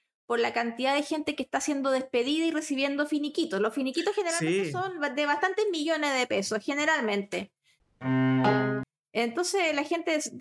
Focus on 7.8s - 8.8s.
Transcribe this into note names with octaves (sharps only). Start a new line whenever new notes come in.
C3
G#3 G#4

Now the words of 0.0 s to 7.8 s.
por la cantidad de gente que está siendo despedida y recibiendo finiquitos. Los finiquitos generalmente son de bastantes millones de pesos, generalmente.